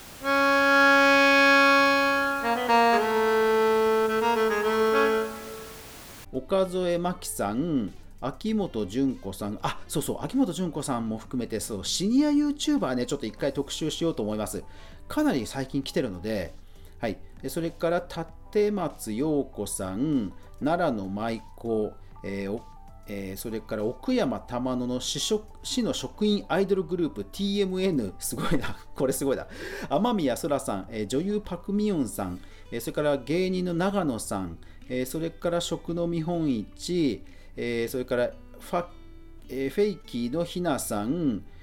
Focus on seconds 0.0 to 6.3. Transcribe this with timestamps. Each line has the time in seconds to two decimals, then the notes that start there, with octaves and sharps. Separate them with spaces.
0.23 C#4
2.43 A#3
2.56 B3
2.69 A#3
2.93 G#3
2.98 A3
4.08 A3
4.21 A#3
4.36 A3
4.49 G#3
4.63 A3
4.93 C#4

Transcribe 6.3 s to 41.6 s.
岡添真紀さん、秋元純子さん、あ、そうそう、秋元純子さんも含めて、そう、シニア YouTuber ね、ちょっと一回特集しようと思います。かなり最近来てるので、はい。それから、立松陽子さん、奈良の舞子、えー えー、それから奥山玉野の市市の職員アイドルグループ TMN、すごいな、 これすごいな、天宮空さん、えー、女優パク・ミヨンさん、えー、それから芸人の長野さん、えそれから食の見本市、えそれからファ、えフェイキーのひなさん、